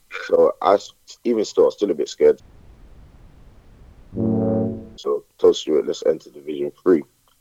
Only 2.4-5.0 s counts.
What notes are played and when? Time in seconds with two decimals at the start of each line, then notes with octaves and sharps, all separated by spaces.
4.15 F#2 A2